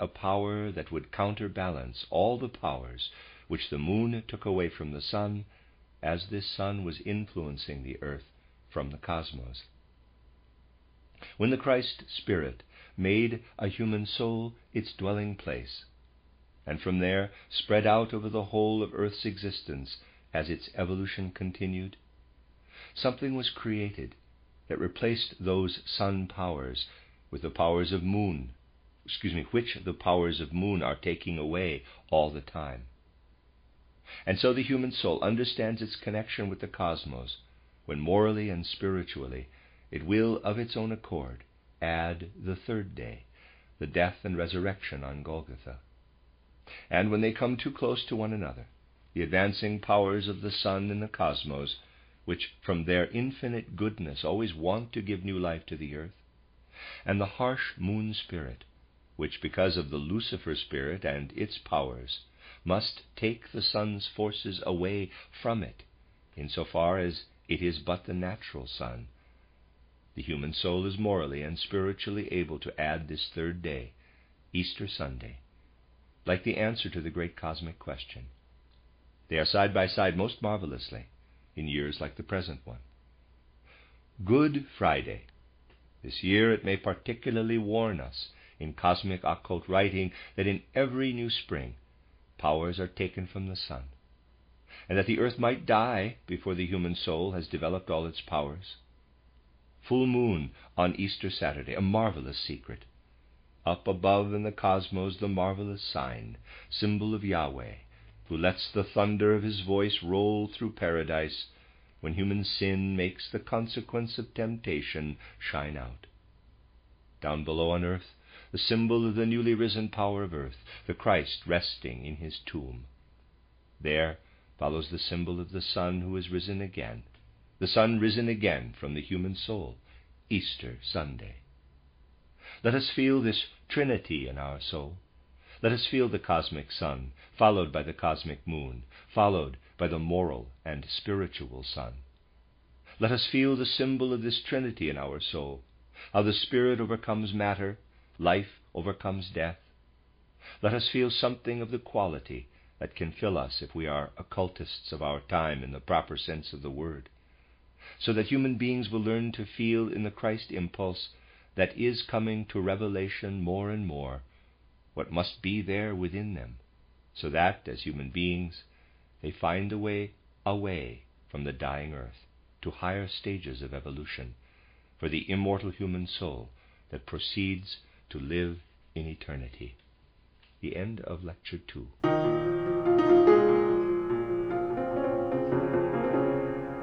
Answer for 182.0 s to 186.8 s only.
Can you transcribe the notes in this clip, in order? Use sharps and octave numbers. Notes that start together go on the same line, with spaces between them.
D#3 F3 D#4
A#2
F3
F3
A#2 F4
D#4
A#2 F3 F4
A#2 G#3 G#4
A#2
F3
F3
A#2
F3
A#2 F3 F4
A#2
C4
A#2
C#4
C4
A#2
C#3 C4
F2 C#3 C#4
F2 C4
C#3 A#3
C4
C#3 F3 C#4